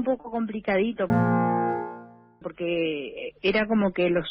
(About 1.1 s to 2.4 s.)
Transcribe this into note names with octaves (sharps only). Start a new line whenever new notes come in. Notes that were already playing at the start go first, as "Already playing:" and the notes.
Already playing: A#2 F3 G#3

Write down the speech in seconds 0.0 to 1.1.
un poco complicadito